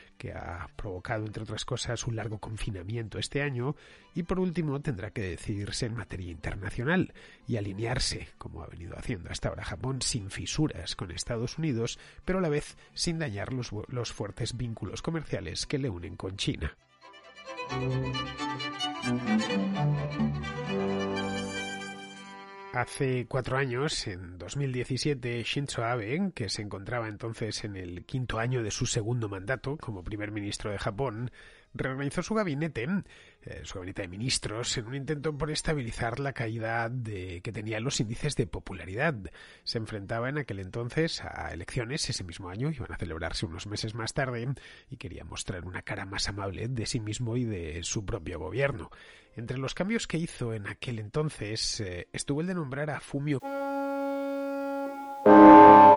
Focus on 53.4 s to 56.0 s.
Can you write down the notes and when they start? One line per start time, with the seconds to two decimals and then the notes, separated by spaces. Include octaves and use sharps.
53.43 C#4
55.26 G#2 C#3 G3 D4 C5